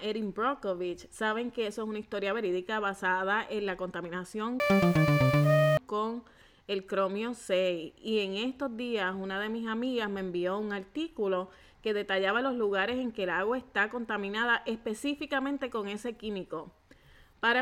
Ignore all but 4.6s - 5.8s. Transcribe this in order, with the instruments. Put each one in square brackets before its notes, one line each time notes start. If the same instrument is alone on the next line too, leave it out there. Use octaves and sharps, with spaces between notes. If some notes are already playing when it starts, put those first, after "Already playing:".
Already playing: [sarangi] D5
[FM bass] G3
F3
[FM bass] D#3 [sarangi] D5
[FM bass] D3
C3
D3
[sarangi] D#5